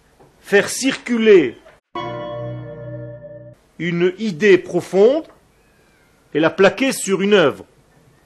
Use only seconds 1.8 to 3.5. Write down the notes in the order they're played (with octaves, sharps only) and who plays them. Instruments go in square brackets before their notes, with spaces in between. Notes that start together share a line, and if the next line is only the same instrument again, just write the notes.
[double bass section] B1 D#3 [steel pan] F4 B5 C#6 [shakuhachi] D5